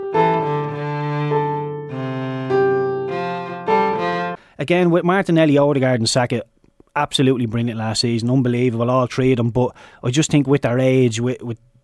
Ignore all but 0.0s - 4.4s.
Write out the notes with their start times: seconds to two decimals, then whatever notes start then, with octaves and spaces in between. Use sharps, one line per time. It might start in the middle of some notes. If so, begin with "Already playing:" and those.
Already playing: G4
0.13 E3 A4
0.43 D3
0.73 D3
1.31 A4
1.90 C3
2.50 G4
3.08 F3
3.67 G3 A4
3.97 F3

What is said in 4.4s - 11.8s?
Again, with Martinelli, Odegaard, and Saka, absolutely brilliant last season, unbelievable, all three of them. But I just think with their age, with, with